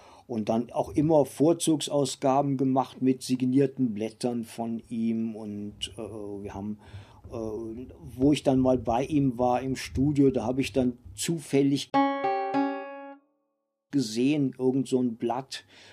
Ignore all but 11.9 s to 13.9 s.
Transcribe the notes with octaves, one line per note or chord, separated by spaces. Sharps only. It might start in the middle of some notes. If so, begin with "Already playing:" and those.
C#4
G4
C#4